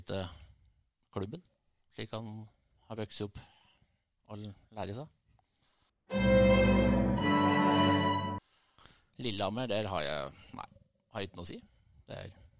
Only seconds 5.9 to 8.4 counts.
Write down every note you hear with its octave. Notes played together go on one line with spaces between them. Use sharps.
B1 A2 G3 C5
G2 D3 F#3 A3 B5
B5